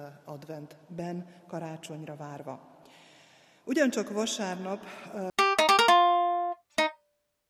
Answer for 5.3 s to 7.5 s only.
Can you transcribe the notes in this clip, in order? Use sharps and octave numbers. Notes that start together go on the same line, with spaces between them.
G4
D#4
G4
A#4
F4
D#4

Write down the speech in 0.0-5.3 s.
adventben, karácsonyra várva. Ugyancsak vasárnap,